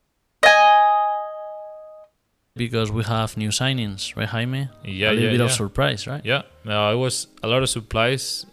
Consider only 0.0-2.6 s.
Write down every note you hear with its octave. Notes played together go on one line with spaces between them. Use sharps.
D#5 G#5